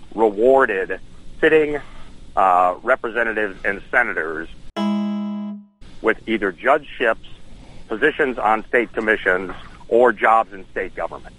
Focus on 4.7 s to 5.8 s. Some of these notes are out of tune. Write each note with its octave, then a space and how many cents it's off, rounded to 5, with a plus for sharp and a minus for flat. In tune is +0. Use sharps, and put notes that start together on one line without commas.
G#3 -10 E4 +0